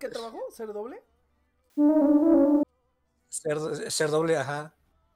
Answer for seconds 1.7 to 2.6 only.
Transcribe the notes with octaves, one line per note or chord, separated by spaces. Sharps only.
D4
D#4
C#4
D4
E4
C#4
D4